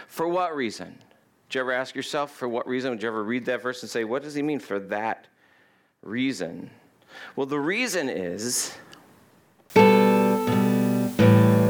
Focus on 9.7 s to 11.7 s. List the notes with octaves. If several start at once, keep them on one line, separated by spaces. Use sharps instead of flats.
B2 G3 A4
B2 G3
A2 E3 G3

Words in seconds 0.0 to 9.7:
For what reason? Did you ever ask yourself, for what reason? Did you ever read that verse and say, What does he mean for that reason? Well, the reason is,